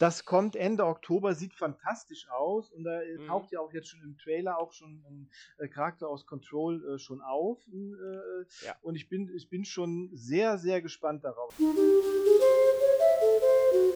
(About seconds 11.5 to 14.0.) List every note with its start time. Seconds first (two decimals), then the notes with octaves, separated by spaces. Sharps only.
11.59 D#4
11.76 G4
12.02 G4
12.25 G#4
12.40 C5
12.80 C#5
13.00 E5
13.21 A4
13.41 C5
13.73 F#4